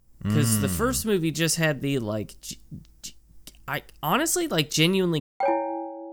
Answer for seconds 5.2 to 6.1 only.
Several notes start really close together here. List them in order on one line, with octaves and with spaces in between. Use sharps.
G5 C#5 G#5 E4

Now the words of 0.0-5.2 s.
because the mm. first movie just had the like, I honestly like genuinely